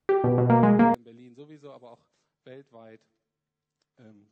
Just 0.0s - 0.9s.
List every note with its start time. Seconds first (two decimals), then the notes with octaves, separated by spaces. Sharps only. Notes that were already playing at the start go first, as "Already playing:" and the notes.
0.09 G4
0.24 B2
0.38 B2
0.50 A#3
0.63 G#3
0.79 A#3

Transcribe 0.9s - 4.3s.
in Berlin sowieso, aber auch weltweit ähm,